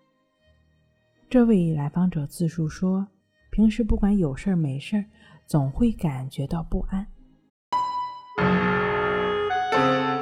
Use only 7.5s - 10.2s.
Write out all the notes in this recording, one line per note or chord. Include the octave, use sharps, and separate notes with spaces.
B5
F#1 B1 G#4
F#5
C#3 C4 A4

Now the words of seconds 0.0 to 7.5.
这位来访者自述说：“平时不管有事儿没事儿，总会感觉到不安。”